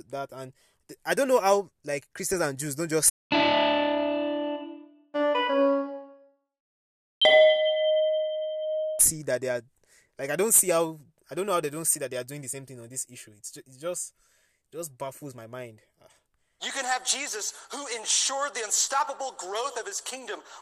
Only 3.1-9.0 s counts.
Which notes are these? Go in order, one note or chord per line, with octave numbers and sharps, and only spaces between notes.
D4 E4 E5
D4
B4
C#4
D#5 G7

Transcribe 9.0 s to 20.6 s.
see that they are like I don't see how I don't know how they don't see that they are doing the same thing on this issue. It's just, it just just baffles my mind. You can have Jesus who ensured the unstoppable growth of his kingdom